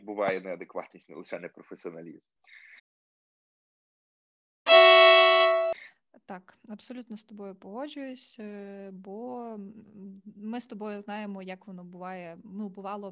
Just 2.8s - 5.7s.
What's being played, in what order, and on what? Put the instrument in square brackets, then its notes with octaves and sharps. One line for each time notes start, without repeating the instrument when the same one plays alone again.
[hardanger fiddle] F#4 E5